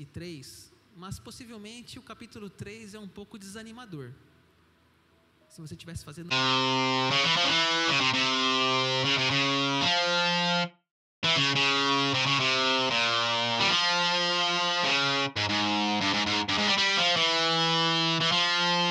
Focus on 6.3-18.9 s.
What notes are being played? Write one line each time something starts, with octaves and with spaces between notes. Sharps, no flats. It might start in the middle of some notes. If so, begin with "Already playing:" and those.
Already playing: C3
C#3
E3
F3
C#3
E3
C#3
C3
C3
C#3
C3
C#3
F3
E3
C#3
C#3
C3
C#3
C3
A#2
G3
F3
C#3
G#2
G#2
G2
G#2
G#2
G2
G#2
G3
G3
F3
E3
E3
F3